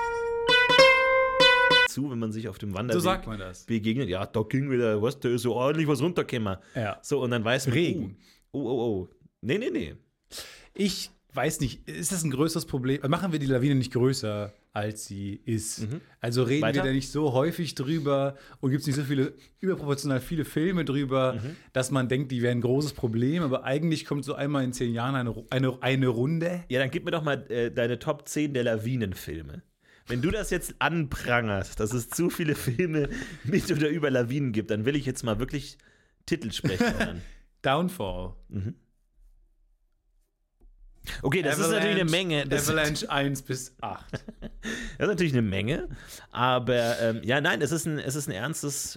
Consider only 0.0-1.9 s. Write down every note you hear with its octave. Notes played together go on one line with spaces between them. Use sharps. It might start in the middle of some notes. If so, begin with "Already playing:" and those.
Already playing: A#4
B4
B4
C5
B4
B4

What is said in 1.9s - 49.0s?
zu, wenn man sich auf dem Wanderweg So sagt man das. begegnet. Ja, da ging wieder, was, da ist so ordentlich was runtergekommen. Ja. So, und dann weiß man, Regen. Oh, oh. oh. Nee, nee, nee. Ich weiß nicht, ist das ein größeres Problem? Machen wir die Lawine nicht größer, als sie ist? Also reden Weiter? wir da nicht so häufig drüber und gibt es nicht so viele, überproportional viele Filme drüber, dass man denkt, die wären ein großes Problem, aber eigentlich kommt so einmal in zehn Jahren eine, eine, eine Runde. Ja, dann gib mir doch mal äh, deine Top 10 der Lawinenfilme. Wenn du das jetzt anprangerst, dass es zu viele Filme mit oder über Lawinen gibt, dann will ich jetzt mal wirklich Titel sprechen. Downfall. Okay, das ist natürlich eine Menge. Das, das Avalanche 1 bis 8. ist natürlich eine Menge. Aber ähm, ja, nein, es ist ein, es ist ein ernstes